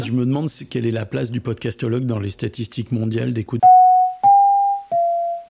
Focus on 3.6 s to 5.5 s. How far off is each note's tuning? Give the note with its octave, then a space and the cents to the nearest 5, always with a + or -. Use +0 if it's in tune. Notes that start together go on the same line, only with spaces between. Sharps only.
F#5 -5
G5 +35
F5 -35